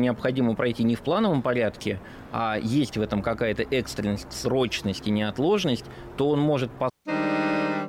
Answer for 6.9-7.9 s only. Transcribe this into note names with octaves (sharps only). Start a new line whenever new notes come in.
D#3 G3 G#3 D4 D#4 C5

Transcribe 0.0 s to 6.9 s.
необходимо пройти не в плановом порядке, а есть в этом какая-то экстренность, срочность и неотложность, то он может, по